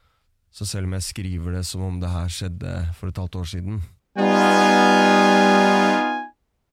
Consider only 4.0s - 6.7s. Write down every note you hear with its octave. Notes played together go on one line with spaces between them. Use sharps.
G3 B3 D#4 F4 G#5